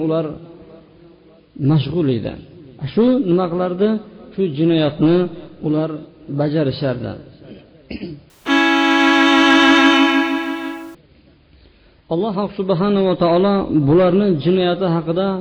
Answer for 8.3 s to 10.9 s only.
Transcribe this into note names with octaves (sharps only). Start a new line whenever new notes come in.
C#4 E4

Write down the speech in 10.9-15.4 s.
Alloh subhanava taolo bularni jinoyati haqida